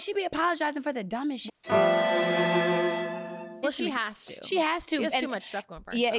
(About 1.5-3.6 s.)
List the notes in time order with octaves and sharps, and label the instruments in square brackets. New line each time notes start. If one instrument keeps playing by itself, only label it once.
[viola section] F3 A5 [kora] G3 A3 B3 [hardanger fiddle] E5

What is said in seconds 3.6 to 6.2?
well, she has to. She has to. She has And- too much stuff going for Yeah, herself.